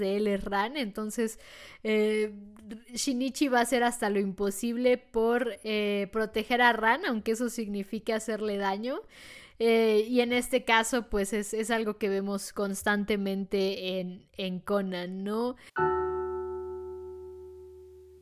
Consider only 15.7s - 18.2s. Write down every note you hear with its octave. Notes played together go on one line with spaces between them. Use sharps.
D#2 F#4 A5 E6 F#6